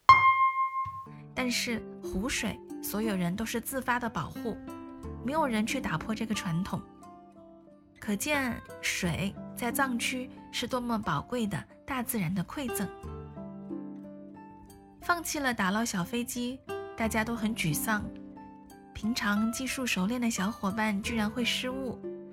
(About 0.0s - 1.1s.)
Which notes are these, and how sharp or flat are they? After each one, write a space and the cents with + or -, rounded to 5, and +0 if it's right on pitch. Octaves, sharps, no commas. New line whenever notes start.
C6 +25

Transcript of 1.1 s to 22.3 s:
但是湖水所有人都是自发的保护，没有人去打破这个传统。可见水在藏区是多么宝贵的大自然的馈赠。放弃了打捞小飞机，大家都很沮丧。平常技术熟练的小伙伴居然会失误，